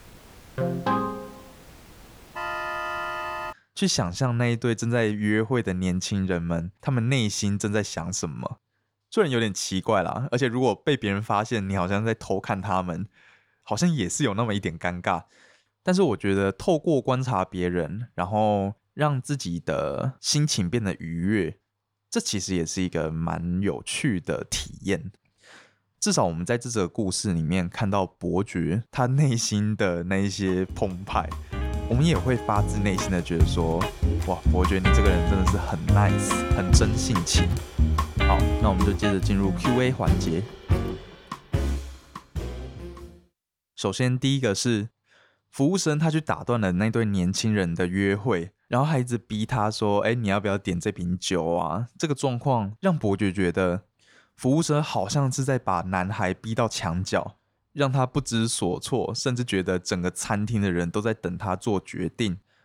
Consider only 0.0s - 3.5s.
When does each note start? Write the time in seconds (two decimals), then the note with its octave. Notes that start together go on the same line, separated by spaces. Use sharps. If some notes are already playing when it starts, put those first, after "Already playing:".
0.58 C3 F3
0.86 A2 G3 C4 G#4 C5
2.36 F4 D#5 A5 B5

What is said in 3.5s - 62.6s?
去想象那一对正在约会的年轻人们，他们内心正在想什么？虽然有点奇怪啦，而且如果被别人发现你好像在偷看他们，好像也是有那么一点尴尬。但是我觉得透过观察别人，然后让自己的心情变得愉悦，这其实也是一个蛮有趣的体验。至少我们在这则故事里面看到伯爵他内心的那一些澎湃。我们也会发自内心的觉得说，哇，伯爵你这个人真的是很 nice，很真性情。好，那我们就接着进入 Q&A 环节。首先，第一个是服务生，他去打断了那对年轻人的约会，然后还一直逼他说，哎，你要不要点这瓶酒啊？这个状况让伯爵觉得，服务生好像是在把男孩逼到墙角。让他不知所措，甚至觉得整个餐厅的人都在等他做决定。